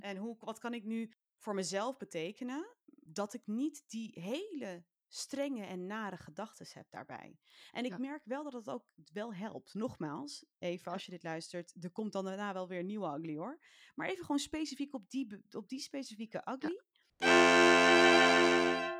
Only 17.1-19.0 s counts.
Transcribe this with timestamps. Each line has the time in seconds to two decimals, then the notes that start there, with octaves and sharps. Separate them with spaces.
17.22 F2 F4 E5 G5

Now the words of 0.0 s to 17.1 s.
En hoe, wat kan ik nu voor mezelf betekenen dat ik niet die hele strenge en nare gedachten heb daarbij. En ik Ja. merk wel dat het ook wel helpt. Nogmaals, even als je dit luistert, er komt dan daarna wel weer een nieuwe ugly hoor. Maar even gewoon specifiek op die, op die specifieke ugly.